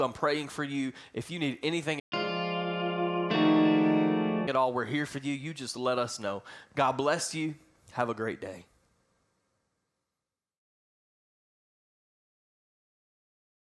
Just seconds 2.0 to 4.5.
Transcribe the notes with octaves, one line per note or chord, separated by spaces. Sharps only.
F3 G#3 F4 D5
D#3 A3 F#4